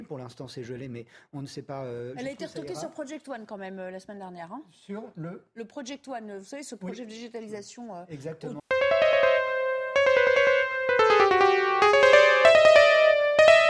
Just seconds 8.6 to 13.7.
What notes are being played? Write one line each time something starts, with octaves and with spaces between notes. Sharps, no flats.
C5
C#5
E5
D#5
C#5
C5
C#5
C5
B4
C5
C#5
C5
B4
A4
G#4
G4
F#4
G4
G#4
C#5
C5
D5
E5
D#5
D#5
D5
D#5
E5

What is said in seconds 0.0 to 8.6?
Pour l'instant, c'est gelé, mais on ne sait pas. Euh, Elle a été retoquée sur Project One quand même euh, la semaine dernière. Hein. sur le Le Project One, vous savez, ce projet de digitalisation Exactement.